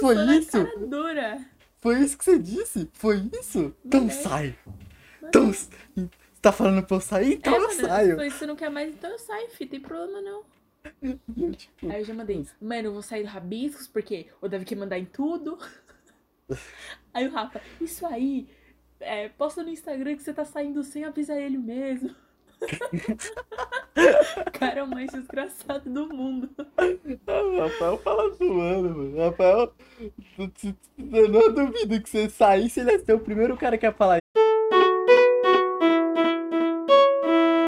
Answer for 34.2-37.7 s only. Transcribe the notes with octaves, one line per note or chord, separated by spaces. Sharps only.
A4
F#4
B4
F#4
E4
E4
E4
C#5
E4